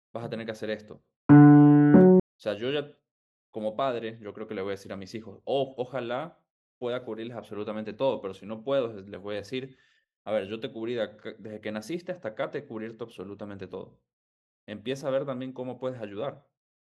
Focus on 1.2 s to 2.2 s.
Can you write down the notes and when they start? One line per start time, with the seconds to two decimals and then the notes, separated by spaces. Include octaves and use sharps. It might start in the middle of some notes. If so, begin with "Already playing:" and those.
1.29 D3
1.94 F#3